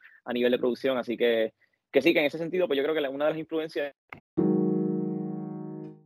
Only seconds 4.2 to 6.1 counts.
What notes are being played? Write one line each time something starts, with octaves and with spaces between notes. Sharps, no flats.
D#3 F#3 G#3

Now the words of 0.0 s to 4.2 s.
a nivel de producción, así que, que sí, que en ese sentido, pues yo creo que una de las influencias